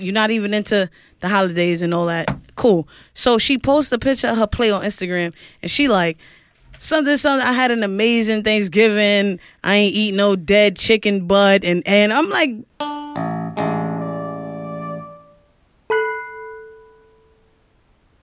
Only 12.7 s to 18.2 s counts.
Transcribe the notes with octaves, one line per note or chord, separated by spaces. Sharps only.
D4
A1
A1 G#3 D4
D5
A4 B5 F#6 C7